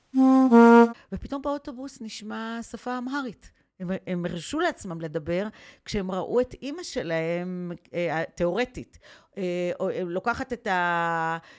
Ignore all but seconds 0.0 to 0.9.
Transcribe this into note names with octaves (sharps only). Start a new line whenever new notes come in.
C4
A#3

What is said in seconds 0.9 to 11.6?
ופתאום באוטובוס נשמע שפה אמהרית. הם, הם הרשו לעצמם לדבר כשהם ראו את אימא שלהם, אה, תיאורטית, אה, לוקחת את, ה,